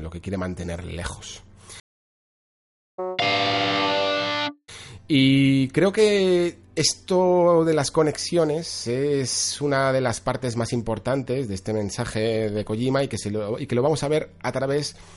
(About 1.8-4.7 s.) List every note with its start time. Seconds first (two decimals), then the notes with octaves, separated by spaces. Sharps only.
2.99 F#3
3.20 G2 D4 F5